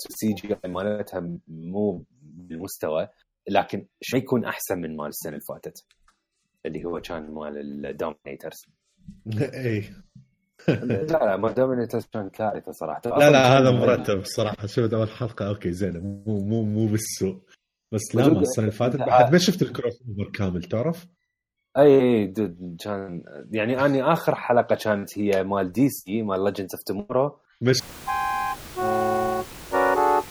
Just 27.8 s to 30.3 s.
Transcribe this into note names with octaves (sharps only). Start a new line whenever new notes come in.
G5 G#5 C6
A2 F#4
C#4 F#4 A#4 B4 D5 A#5
D4 F#4 G#4 A4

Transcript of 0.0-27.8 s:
وال CG مالتها مو بالمستوى لكن شيء يكون أحسن من مال السنة اللي فاتت؟ اللي هو كان مال ال Dominators اي لا لا مال Dominators كان كارثة صراحة. لا لا هذا مرتب الصراحه شفت أول حلقة okay زين. مو مو مو بالسوء. بس لا ما السنة اللي فاتت بعد ما شفت ال crossover كامل تعرف؟ اي اي dude كان يعني أني آخر حلقة كانت هي مال DC مال Legends of Tomorrow ما